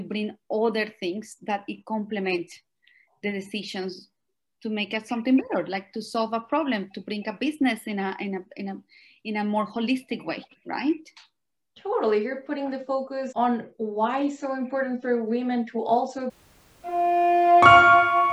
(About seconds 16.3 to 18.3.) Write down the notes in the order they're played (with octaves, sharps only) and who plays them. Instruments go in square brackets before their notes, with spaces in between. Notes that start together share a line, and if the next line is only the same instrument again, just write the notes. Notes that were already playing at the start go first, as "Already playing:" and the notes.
[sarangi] F4
[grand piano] C#6 F6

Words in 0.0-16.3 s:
bring other things that it complement the decisions to make it something better, like to solve a problem, to bring a business in a in a in a in a more holistic way, right? Totally. You're putting the focus on why it's so important for women to also